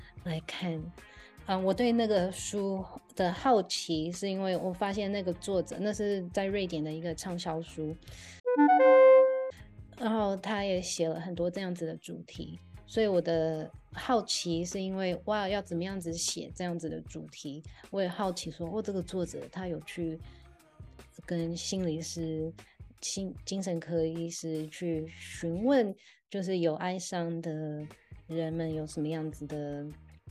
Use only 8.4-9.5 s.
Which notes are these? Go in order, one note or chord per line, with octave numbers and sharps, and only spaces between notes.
B4
D4
F#5
C5